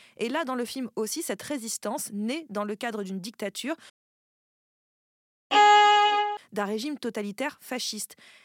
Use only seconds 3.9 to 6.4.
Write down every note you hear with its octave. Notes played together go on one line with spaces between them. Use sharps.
G#4